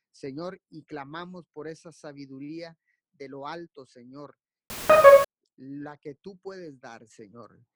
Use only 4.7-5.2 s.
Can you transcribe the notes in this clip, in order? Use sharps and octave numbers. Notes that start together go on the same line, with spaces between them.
D#5
C#5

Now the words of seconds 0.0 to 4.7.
Señor, y clamamos por esa sabiduría de lo alto, Señor,